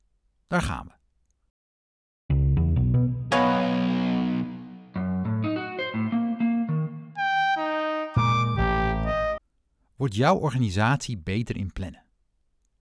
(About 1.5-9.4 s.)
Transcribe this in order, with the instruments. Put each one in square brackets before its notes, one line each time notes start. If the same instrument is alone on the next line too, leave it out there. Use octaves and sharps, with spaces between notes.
[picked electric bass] C#2
E2
B1
B2
[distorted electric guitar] B1 [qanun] B3 D#5 [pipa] C#5 F5 G#5
[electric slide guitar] F#2
A2
D#4
F#4
C5
A2
A#3
A#3
D#3
[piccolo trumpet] G5
D#4
[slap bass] A#2 G#3 [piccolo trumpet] D6
[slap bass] A1 [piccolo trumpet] G4
[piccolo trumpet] D#5